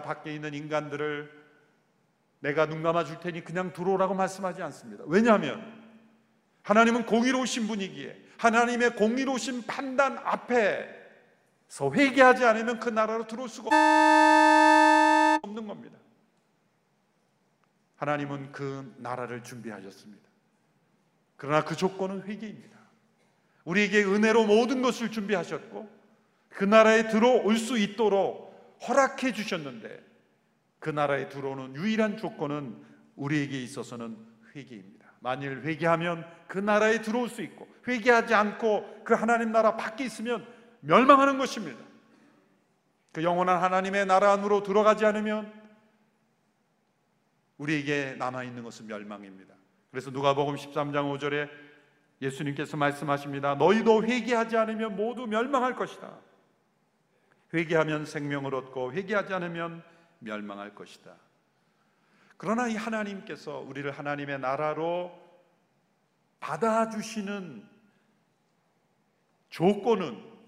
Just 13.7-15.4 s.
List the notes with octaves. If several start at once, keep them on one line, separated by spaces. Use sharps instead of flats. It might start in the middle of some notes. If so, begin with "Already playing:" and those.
D#4 A5